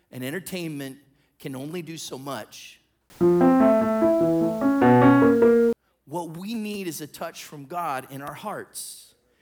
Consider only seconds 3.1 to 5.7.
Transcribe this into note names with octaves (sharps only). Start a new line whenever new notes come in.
F3
C4
A3
A3
E4
E3
A3
C#4
B2
C#4
A#3
A#3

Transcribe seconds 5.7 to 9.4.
What we need is a touch from God in our hearts.